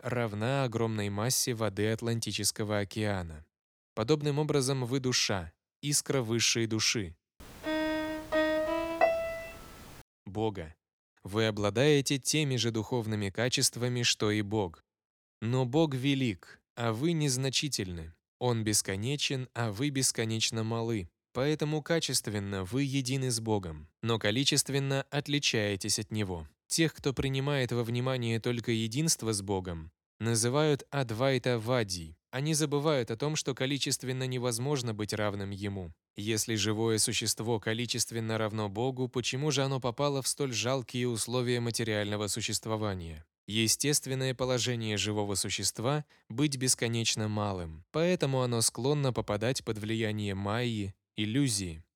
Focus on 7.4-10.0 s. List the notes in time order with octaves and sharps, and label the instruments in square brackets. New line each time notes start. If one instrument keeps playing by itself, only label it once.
[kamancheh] D#4
[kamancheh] D#4 [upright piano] D#5
[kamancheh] E4
[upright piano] E5